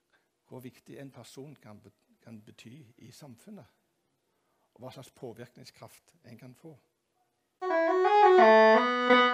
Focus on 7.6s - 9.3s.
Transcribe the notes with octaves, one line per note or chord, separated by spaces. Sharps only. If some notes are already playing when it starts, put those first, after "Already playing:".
F#4
E4
F#4
G#4
F#4
A3
B3
B3